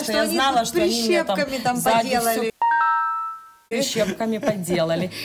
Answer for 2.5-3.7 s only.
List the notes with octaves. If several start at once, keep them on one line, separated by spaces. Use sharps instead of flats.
A#5
G6
E6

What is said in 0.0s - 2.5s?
что я знала, что они мне там, там сзади поделали. все